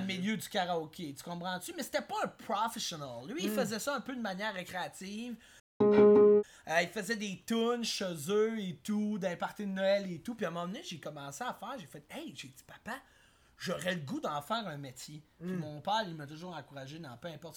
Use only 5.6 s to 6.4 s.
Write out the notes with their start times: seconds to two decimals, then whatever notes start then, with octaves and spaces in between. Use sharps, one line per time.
5.80 G#3
5.98 G#3
6.16 G#3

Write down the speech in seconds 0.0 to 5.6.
milieu du karaoké. Tu comprends-tu? Mais c'était pas un professional. Lui, il faisait ça un peu de manière récréative.